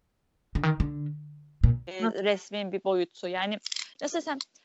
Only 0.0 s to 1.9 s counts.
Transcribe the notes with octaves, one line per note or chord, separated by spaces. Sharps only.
D3
D#3
D3
A#2